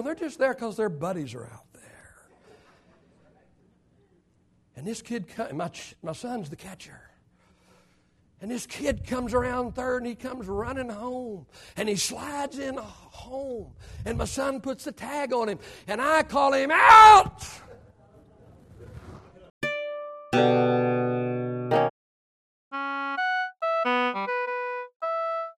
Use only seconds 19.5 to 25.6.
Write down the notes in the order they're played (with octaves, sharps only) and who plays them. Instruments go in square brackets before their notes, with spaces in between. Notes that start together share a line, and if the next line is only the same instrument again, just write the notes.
[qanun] D5
[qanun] B2 [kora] D3 G4
[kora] D#3 A#3 C#4
[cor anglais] C#4
F#5
E5
B3
G3
B4
B4
E5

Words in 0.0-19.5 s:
They're just there because their buddies are out there. And this kid, my, my son's the catcher. And this kid comes around third and he comes running home. And he slides in home. And my son puts the tag on him. And I call him out.